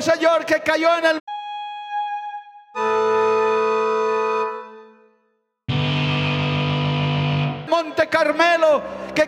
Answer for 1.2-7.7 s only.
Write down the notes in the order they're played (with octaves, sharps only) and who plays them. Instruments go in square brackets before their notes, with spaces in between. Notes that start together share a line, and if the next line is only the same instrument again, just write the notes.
[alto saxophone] G#5
[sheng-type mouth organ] A3 B4 A5 D#6
[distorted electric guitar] D3 B3